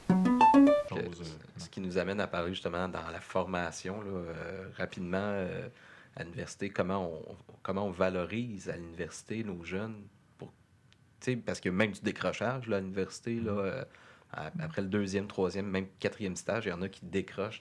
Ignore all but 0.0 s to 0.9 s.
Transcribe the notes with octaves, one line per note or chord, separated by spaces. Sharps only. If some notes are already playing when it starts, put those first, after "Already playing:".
F#3
B3
A5
C#4
D5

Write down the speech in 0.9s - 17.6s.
chose. Ce qui nous amène à parler justement dans la formation, là, rapidement, à l'université, comment on, comment on valorise à l'université nos jeunes. Pour, parce que même du décrochage là, à l'université, là, à- après le deuxième, troisième, même quatrième stage, il y en a qui décrochent